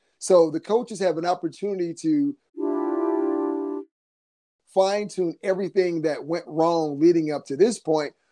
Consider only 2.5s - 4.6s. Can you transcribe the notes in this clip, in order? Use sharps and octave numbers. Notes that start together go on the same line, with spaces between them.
D4 E4 F4 G4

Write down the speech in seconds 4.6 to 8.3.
fine tune everything that went wrong leading up to this point,